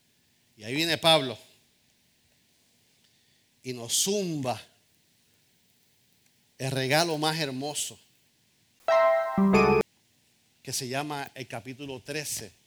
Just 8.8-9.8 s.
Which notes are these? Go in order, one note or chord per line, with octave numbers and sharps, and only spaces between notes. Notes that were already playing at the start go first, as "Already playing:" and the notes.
E5 G5 A#5 C6
G3
C#2 G#3 F#4 A4 D6 D#7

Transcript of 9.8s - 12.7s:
que se llama el capítulo 13